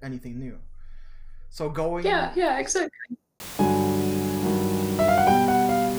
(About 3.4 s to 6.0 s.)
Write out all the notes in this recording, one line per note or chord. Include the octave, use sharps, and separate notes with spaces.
G2 D3 F#3 G#5
G2 D#3 F#3
E5
F5
F#5
B2 G3 G5
F#5
F5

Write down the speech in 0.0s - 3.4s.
anything new. So going yeah yeah exactly.